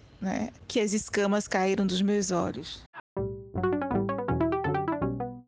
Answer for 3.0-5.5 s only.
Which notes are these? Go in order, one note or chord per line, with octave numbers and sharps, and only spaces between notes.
B1 A2 G3
A1 G2 F#3
F#4
D4
C#4
A1 A2 G3 B3
C#4
B3
E2 B2 F#3 C#4
E4
G4
F#2 D3 F#3 A4
G4
E4
D4
B1 B2 G3 C#4
B3